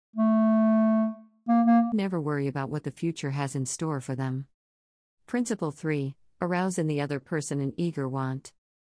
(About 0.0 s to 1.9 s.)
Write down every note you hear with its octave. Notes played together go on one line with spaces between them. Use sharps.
A3
A#3
A#3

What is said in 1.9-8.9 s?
never worry about what the future has in store for them. Principle 3 Arouse in the other person an eager want.